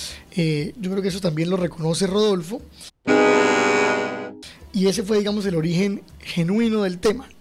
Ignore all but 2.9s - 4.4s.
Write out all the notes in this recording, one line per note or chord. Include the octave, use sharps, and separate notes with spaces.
G2 B2 G#3 C4 D#4 G#4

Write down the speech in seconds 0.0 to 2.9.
Eh, yo creo que eso también lo reconoce Rodolfo